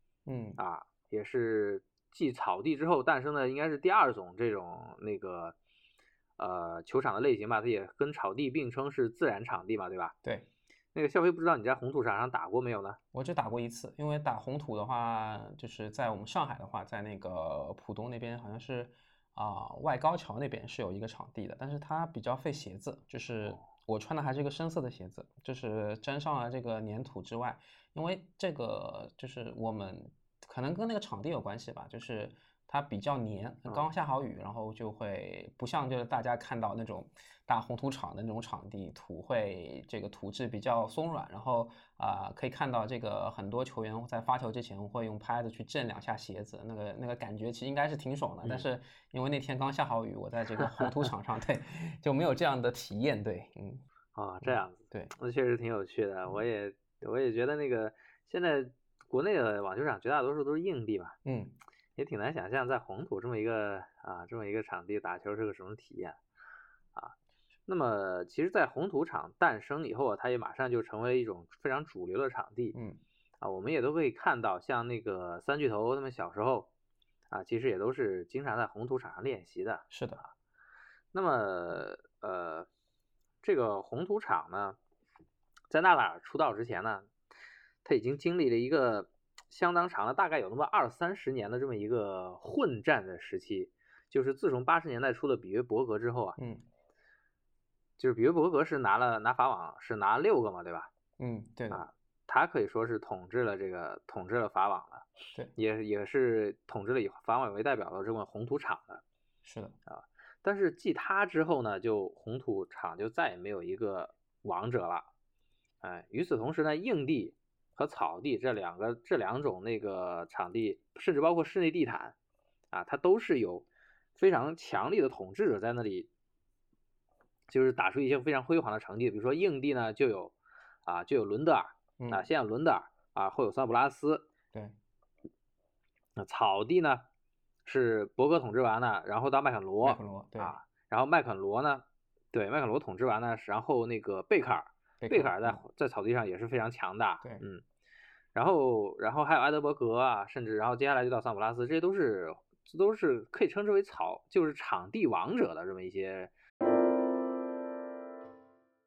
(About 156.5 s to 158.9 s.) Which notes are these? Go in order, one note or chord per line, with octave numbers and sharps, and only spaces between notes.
C4 E4 F4 A4 A#4 D5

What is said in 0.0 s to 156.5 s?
嗯，啊，也是继草地之后诞生的，应该是第二种这种那个呃球场的类型吧，它也跟草地并称是自然场地嘛，对吧？对。那个笑飞不知道你在红土场上打过没有呢？我只打过一次，因为打红土的话，就是在我们上海的话，在那个浦东那边好像是啊外高桥那边是有一个场地的，但是它比较费鞋子，就是我穿的还是一个深色的鞋子，就是沾上了这个粘土之外，因为这个就是我们可能跟那个场地有关系吧，就是。它比较黏，刚下好雨，然后就会不像就是大家看到那种大红土场的那种场地，土会这个土质比较松软，然后啊可以看到这个很多球员在发球之前会用拍子去震两下鞋子，那个那个感觉其实应该是挺爽的。但是因为那天刚下好雨，我在这个红土场上， 对就没有这样的体验。对，嗯，啊这样子，对，那确实挺有趣的。我也我也觉得那个现在国内的网球场绝大多数都是硬地吧，嗯。也挺难想象，在红土这么一个啊这么一个场地打球是个什么体验啊？那么，其实，在红土场诞生以后啊，它也马上就成为一种非常主流的场地。嗯，啊，我们也都可以看到，像那个三巨头他们小时候啊，其实也都是经常在红土场上练习的。是的。那么，呃，这个红土场呢，在纳达尔出道之前呢，他已经经历了一个。相当长了，大概有那么二三十年的这么一个混战的时期，就是自从八十年代出的比约伯格之后啊，嗯，就是比约伯格是拿了拿法网是拿六个嘛，对吧？嗯，对啊，他可以说是统治了这个统治了法网了，对，也也是统治了以法网为代表的这么红土场的，是的。啊，但是继他之后呢，就红土场就再也没有一个王者了，哎，与此同时呢，硬地。和草地这两个这两种那个场地，甚至包括室内地毯啊，它都是有非常强力的统治者在那里，就是打出一些非常辉煌的成绩。比如说硬地呢，就有啊就有伦德尔啊，先有伦德尔啊，后有桑普拉斯。对。那草地呢是伯格统治完了，然后到麦肯罗。麦肯罗对啊，然后麦肯罗呢，对麦肯罗统治完了，然后那个贝克尔。贝克尔在在草地上也是非常强大，对，嗯，然后然后还有埃德伯格啊，甚至然后接下来就到桑普拉斯，这些都是这都是可以称之为草就是场地王者的这么一些